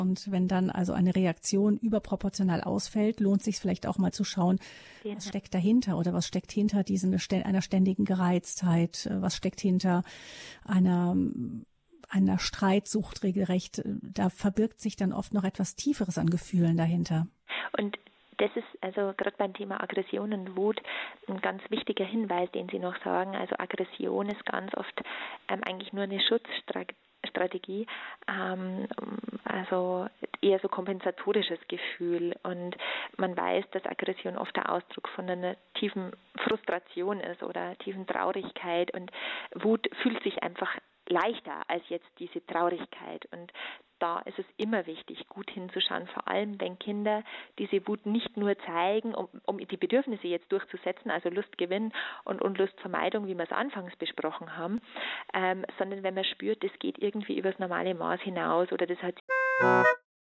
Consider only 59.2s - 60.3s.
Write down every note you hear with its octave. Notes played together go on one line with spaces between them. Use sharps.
C5
B2 F#3 B4
D#5